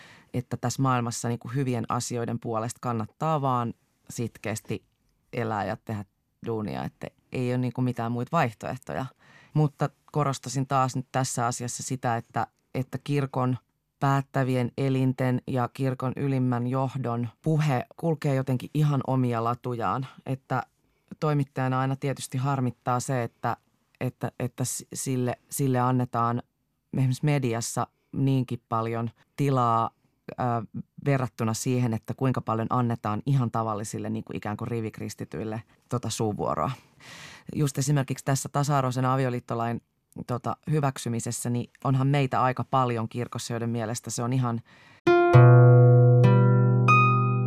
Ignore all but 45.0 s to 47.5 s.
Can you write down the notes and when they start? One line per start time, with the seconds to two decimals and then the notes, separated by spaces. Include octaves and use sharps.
45.07 F4
45.33 B2
46.24 G3
46.88 D#6